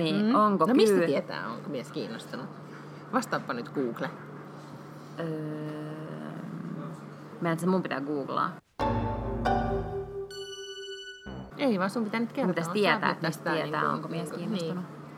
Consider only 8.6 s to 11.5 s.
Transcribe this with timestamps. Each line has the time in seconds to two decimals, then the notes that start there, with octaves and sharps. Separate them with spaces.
8.79 G#1 D#2 A#2 D4 G4 C#5 A5
9.45 D5 F#5 G5
10.31 F#6
11.26 C2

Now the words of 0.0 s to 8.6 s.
Niin, onko no mistä kyy- tietää, onko mies kiinnostunut? Vastaappa nyt Google. Öö... Mä en, mun pitää googlaa.